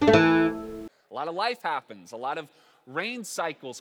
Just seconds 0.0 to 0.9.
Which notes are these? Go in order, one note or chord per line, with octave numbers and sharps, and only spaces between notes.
D4
A3
E3